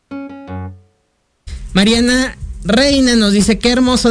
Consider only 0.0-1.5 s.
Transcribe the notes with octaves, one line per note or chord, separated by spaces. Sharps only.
C#4
C#4
F#2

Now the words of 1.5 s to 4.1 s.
Mariana Reina nos dice, qué hermoso